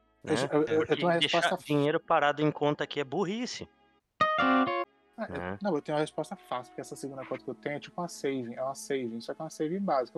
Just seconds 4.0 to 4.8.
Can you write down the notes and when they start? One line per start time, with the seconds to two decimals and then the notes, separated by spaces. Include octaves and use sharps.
4.21 D#5
4.38 C4 F#4 D5 F5
4.67 F4 C#5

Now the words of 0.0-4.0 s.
Né? Eu- eu- eu tenho uma resposta- dinheiro parado em conta aqui é burrice.